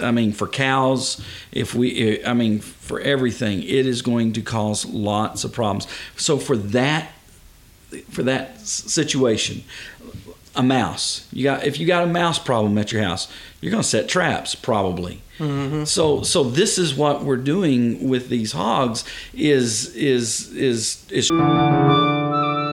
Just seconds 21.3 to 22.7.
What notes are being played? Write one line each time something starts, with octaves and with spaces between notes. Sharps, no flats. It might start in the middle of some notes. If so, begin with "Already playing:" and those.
Already playing: E3 D6
D3
D3
C#3
D3 D6
E6
D6
E6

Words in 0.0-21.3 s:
I mean for cows if we i mean for everything it is going to cause lots of problems. So for that for that situation a mouse. You got if you got a mouse problem at your house you're going to set traps probably. Mm-hmm. So so this is what we're doing with these hogs is is is is